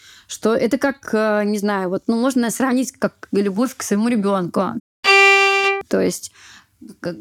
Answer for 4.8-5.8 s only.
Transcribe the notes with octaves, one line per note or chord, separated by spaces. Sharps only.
G4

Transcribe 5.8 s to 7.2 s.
То есть